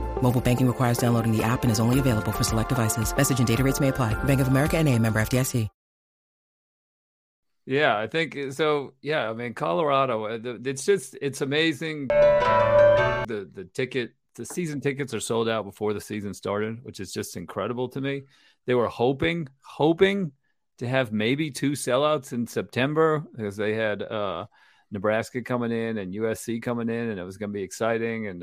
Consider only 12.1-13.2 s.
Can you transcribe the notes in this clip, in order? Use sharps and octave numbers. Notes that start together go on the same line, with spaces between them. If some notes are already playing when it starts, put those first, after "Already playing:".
Already playing: D3 A3
B4
A2 G3 B4
D5
G5
B2 A3 A5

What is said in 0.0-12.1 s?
Mobile banking requires downloading the app and is only available for select devices. Message and data rates may apply. Bank of America and a member FDIC. Yeah, I think so. Yeah, I mean Colorado. Uh, it's just it's amazing.